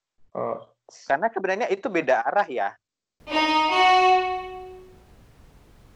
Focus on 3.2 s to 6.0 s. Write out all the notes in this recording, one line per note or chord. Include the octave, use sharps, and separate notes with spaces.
D#4
F#4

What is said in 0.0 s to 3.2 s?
eh, Karena sebenarnya itu beda arah ya.